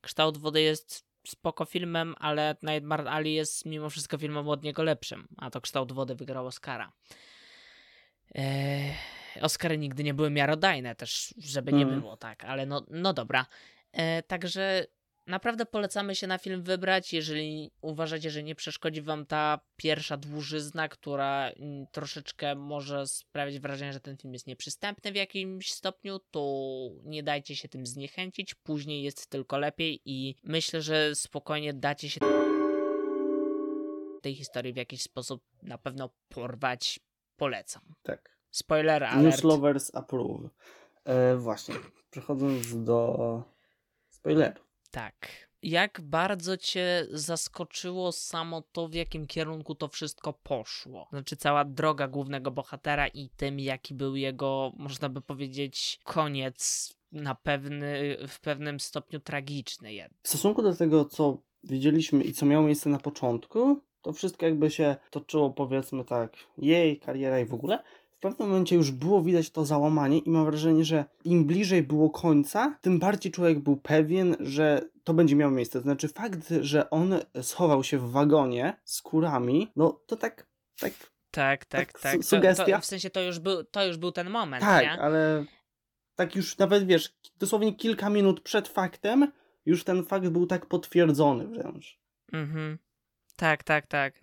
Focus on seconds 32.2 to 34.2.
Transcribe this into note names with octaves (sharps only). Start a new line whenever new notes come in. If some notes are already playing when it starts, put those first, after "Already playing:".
C#4 D#4 G4 G#4 D5 C#6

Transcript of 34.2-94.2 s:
tej historii w jakiś sposób na pewno porwać. Polecam. Tak. Spoiler alert. News lovers approve. E, właśnie, przechodząc do spoilerów. Tak jak bardzo cię zaskoczyło samo to, w jakim kierunku to wszystko poszło? Znaczy, cała droga głównego bohatera i tym, jaki był jego, można by powiedzieć, koniec na pewny, w pewnym stopniu tragiczny. W stosunku do tego, co widzieliśmy i co miało miejsce na początku, to wszystko jakby się toczyło, powiedzmy tak, jej kariera i w ogóle, pewnym momencie już było widać to załamanie i mam wrażenie, że im bliżej było końca, tym bardziej człowiek był pewien, że to będzie miało miejsce. Znaczy fakt, że on schował się w wagonie z kurami, no to tak, tak tak, tak, tak. tak. Sugestia. To, to, w sensie to już, był, to już był ten moment, tak, nie? ale tak już nawet wiesz, dosłownie kilka minut przed faktem, już ten fakt był tak potwierdzony wręcz. Mhm. Tak, tak, tak.